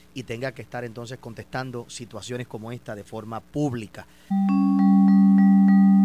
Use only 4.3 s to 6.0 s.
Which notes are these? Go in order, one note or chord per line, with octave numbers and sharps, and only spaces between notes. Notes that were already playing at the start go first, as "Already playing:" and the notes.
Already playing: G3
C#4
G3
G3
G3
G3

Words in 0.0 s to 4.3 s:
y tenga que estar entonces contestando situaciones como esta de forma pública.